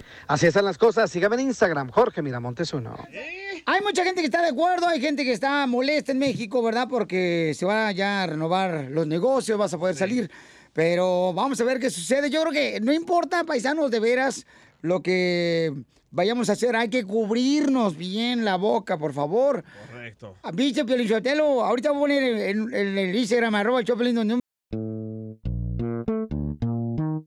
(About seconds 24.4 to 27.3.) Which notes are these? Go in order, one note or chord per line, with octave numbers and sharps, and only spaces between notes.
A2
A#1
A#2
A3
D2
A#2
D#3